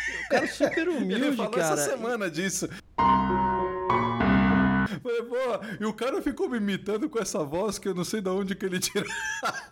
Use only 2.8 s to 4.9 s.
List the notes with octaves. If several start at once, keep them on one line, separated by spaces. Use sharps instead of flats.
C2 A#5 C6
F#3
F#3
A#2 B5 C#6
C2
C2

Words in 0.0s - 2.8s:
O cara super humilde, Ele falou cara. essa semana disso.